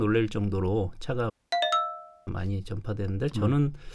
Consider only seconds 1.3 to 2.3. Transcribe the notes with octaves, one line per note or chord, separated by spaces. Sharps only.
F5
D#5
E6